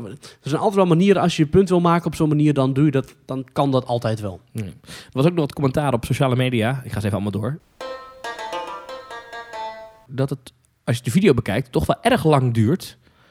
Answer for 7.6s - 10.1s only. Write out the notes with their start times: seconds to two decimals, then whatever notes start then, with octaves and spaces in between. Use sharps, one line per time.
7.81 C4
8.24 A#3
8.39 A3
8.52 F3
8.67 G3
8.89 C4
9.10 A#3
9.33 A#3
9.53 A3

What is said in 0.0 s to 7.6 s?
Er zijn altijd wel manieren, als je je punt wil maken op zo'n manier, dan doe je dat, dan kan dat altijd wel. Nee. Er was ook nog wat commentaar op sociale media, ik ga ze even allemaal door,